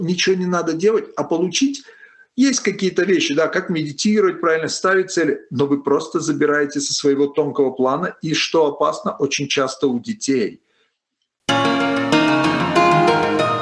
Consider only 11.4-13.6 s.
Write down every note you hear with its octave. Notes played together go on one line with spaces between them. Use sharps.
A#2 C#4
A#3
A#3
A#2
A#3 D#4
C#3
F2 D#4
F2
G#3 F4
D#3
G#2 A#4
G#2
A#2 D#5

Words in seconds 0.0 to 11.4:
ничего не надо делать, а получить, есть какие-то вещи, да, как медитировать, правильно ставить цели, но вы просто забираете со своего тонкого плана, и что опасно очень часто у детей.